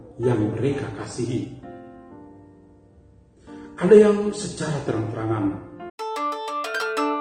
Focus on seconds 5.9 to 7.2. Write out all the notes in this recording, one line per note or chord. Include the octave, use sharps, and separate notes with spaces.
A4
D4
A4
D4
A3 F6
G6
A3 F6
D4 E6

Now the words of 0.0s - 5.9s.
yang mereka kasihi. Ada yang secara terang-terangan